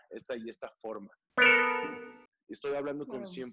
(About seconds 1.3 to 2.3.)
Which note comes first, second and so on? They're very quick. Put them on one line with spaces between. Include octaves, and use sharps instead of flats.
B3 A#4 A4